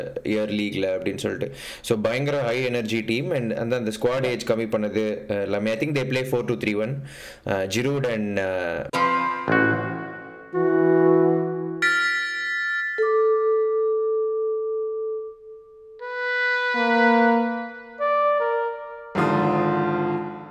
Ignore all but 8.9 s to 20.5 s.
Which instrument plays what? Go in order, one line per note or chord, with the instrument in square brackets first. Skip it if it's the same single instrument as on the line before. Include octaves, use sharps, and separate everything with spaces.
[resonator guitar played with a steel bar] F3 C4 B4
[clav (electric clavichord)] A1 F#4
[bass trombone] E3 [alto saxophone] F#4
[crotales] F6 A6 B6 D7
[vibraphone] A4 D6
[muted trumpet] B4
[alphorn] A#3
[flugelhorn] D5
A#4
[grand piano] G#1 D3 F3 F4 D#6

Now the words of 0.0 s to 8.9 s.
year லீக்ல அப்படின்னு சொல்லிட்டு. ஸோ பயங்கர ஹை எனர்ஜி டீம் அண்ட் அந்த அந்த ஸ்குவாட் ஏஜ் கம்மி பண்ணது எல்லாமே. I think they play four two three one Giroud and